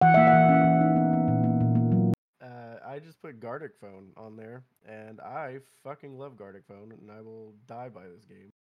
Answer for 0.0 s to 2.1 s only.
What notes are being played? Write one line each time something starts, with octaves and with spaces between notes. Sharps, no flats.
E3 F#5
A#3 E5
F#5
E3
C#4
E3
D#4
B3
B3
A#2
A#3
A#2
A#3
F#3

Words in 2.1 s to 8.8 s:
uh, I just put Gartic Phone on there, and I fucking love Gartic Phone, and I will die by this game.